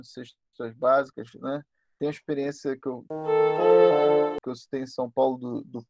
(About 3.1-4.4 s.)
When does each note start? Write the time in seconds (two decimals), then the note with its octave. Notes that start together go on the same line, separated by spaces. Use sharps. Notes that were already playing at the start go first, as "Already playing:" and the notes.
Already playing: D#3
3.26 A4
3.58 F3 A4
3.91 D3